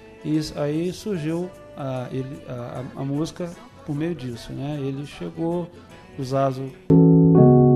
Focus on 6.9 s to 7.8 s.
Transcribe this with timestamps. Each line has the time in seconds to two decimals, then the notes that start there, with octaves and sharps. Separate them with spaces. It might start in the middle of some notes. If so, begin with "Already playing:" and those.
Already playing: E3 G#3 C#4 F#4 A4
7.35 C#3 G#3 B3 F#4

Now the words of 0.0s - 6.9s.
E isso- aí surgiu a, ele, a, a- música por meio disso, né? Ele chegou, o Zazo